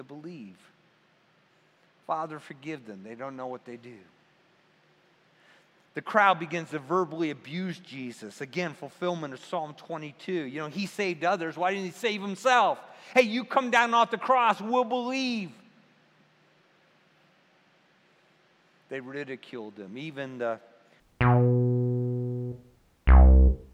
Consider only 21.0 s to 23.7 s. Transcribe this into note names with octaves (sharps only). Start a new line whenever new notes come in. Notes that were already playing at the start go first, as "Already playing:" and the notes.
B2
C2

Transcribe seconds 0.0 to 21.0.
to believe. Father, forgive them. They don't know what they do. The crowd begins to verbally abuse Jesus. Again, fulfillment of Psalm 22. You know, he saved others. Why didn't he save himself? Hey, you come down off the cross, we'll believe. They ridiculed him, even the